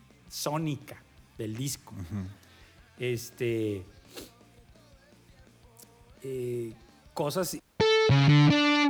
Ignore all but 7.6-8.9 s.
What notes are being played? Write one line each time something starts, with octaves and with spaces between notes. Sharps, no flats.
A4
C#3
D3
D4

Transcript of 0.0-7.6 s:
sónica del disco. Este. eh, cosas.